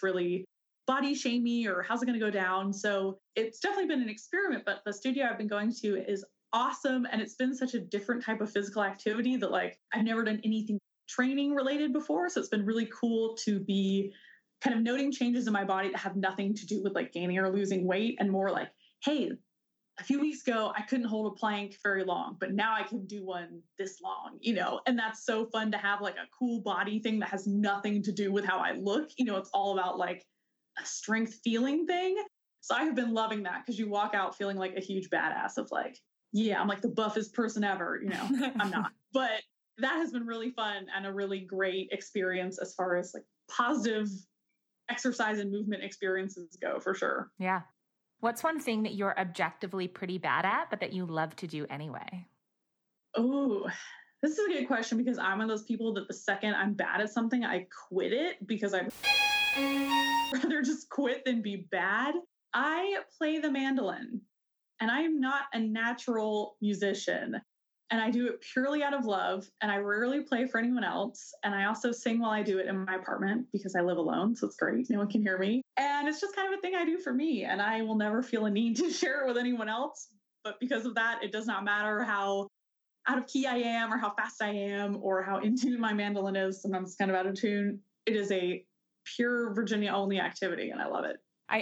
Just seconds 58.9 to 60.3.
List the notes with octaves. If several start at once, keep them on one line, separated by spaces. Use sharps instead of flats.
G#5
C#4
A#5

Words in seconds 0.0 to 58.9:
really body shamey or how's it going to go down? So it's definitely been an experiment, but the studio I've been going to is awesome. And it's been such a different type of physical activity that like I've never done anything training related before. So it's been really cool to be kind of noting changes in my body that have nothing to do with like gaining or losing weight and more like, hey, a few weeks ago I couldn't hold a plank very long, but now I can do one this long, you know, and that's so fun to have like a cool body thing that has nothing to do with how I look. You know, it's all about like a strength feeling thing. So I have been loving that because you walk out feeling like a huge badass of like, yeah, I'm like the buffest person ever, you know, I'm not. But that has been really fun and a really great experience as far as like positive exercise and movement experiences go for sure. Yeah. What's one thing that you're objectively pretty bad at, but that you love to do anyway? Oh, this is a good question because I'm one of those people that the second I'm bad at something, I quit it because I'd